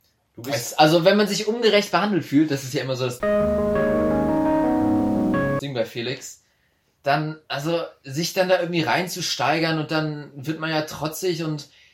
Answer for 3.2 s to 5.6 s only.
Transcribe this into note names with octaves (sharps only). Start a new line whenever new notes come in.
G#3 D#5
D#2
G#3
D#2 C#5
D#3
C#4
D#4
D#4
B3
G#2
G#2
F#3
C#3 C#5